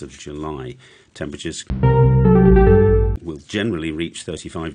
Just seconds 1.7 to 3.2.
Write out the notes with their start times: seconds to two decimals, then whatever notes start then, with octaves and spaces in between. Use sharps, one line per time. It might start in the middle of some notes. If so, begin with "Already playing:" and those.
Already playing: C2
1.83 C3 A#4
2.04 C2
2.25 F#3 A4
2.35 G4
2.45 A1 G4
2.56 G4
2.67 G2 A4
2.87 A1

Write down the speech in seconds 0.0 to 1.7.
of July. Temperatures